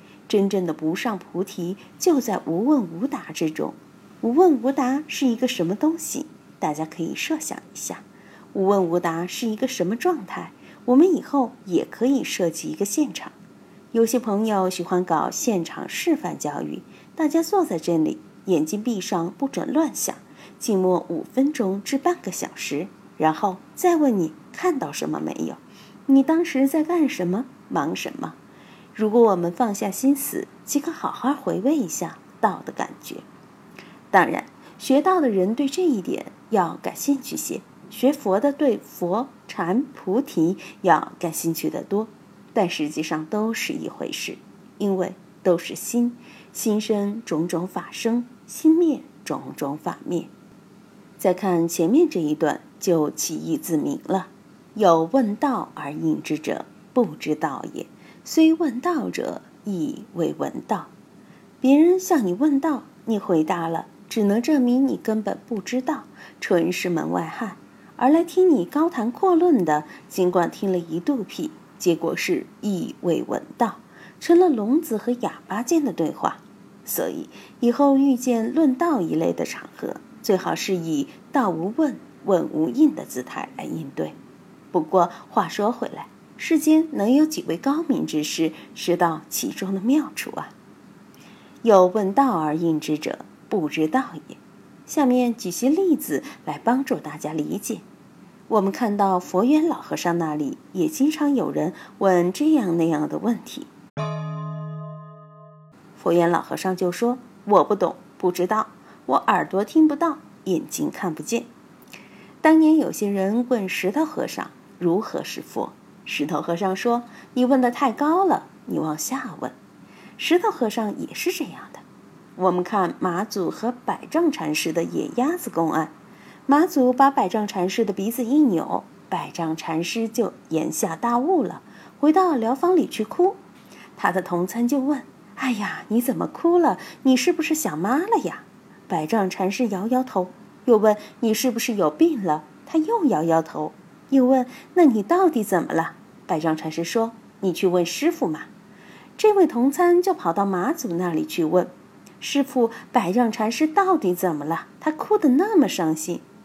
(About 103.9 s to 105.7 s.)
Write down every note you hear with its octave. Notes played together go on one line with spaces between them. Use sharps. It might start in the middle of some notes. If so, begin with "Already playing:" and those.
D#3 D#5 E5 C6 D#6